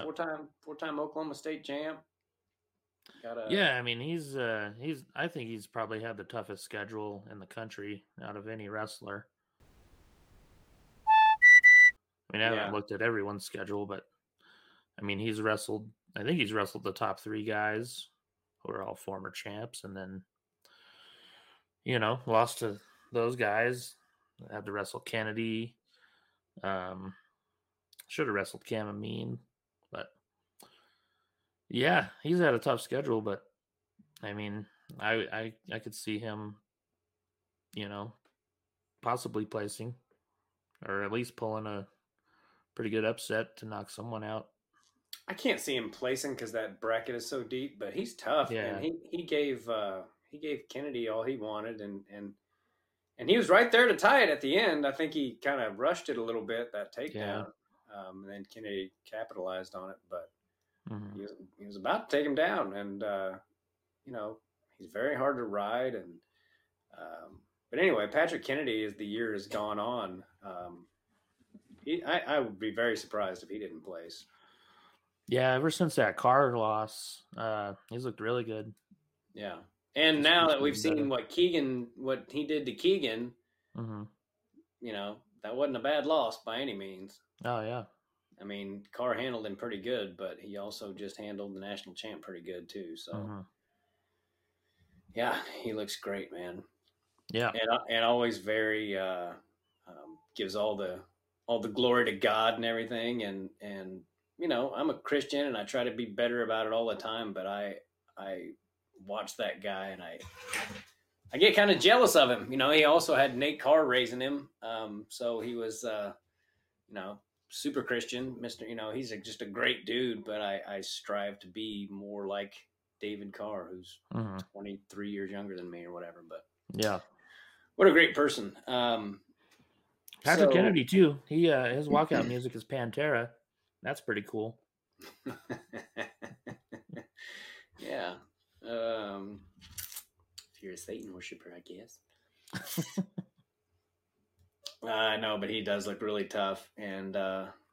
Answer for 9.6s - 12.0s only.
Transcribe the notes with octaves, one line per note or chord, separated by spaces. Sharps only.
A5
B6
B6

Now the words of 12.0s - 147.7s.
I mean, I haven't looked at everyone's schedule, but I mean, he's wrestled I think he's wrestled the top 3 guys who are all former champs and then you know, lost to those guys. Had to wrestle Kennedy. Um should have wrestled Cam Amine, but yeah, he's had a tough schedule, but I mean, I I I could see him, you know, possibly placing, or at least pulling a pretty good upset to knock someone out. I can't see him placing because that bracket is so deep, but he's tough. Yeah. and he he gave uh, he gave Kennedy all he wanted, and and and he was right there to tie it at the end. I think he kind of rushed it a little bit that takedown, um, and then Kennedy capitalized on it. But Mhm. he was he was about to take him down, and uh, you know he's very hard to ride. And um, but anyway, Patrick Kennedy, as the year has gone on, um, he, I, I would be very surprised if he didn't place. Yeah, ever since that Carr loss, uh, he's looked really good. Yeah. And now that we've seen better. what Keegan, what he did to Keegan, hmm you know, that wasn't a bad loss by any means. Oh yeah, I mean, Carr handled him pretty good, but he also just handled the national champ pretty good too. So, Mhm. yeah, he looks great, man, yeah, and and always very uh, um, gives all the all the glory to God and everything, and and you know, I'm a Christian and I try to be better about it all the time, but I I watch that guy and I I get kind of jealous of him. You know, he also had Nate Carr raising him, um, so he was, uh, you know, super Christian, Mister. You know, he's a, just a great dude. But I, I strive to be more like David Carr, who's Mhm. 23 years younger than me or whatever. But Yeah. what a great person. Um, Patrick so- Kennedy too. He uh, his walkout music is Pantera. That's pretty cool. yeah. Um, if you're a Satan worshiper, I guess. I know, but he does look really tough and uh,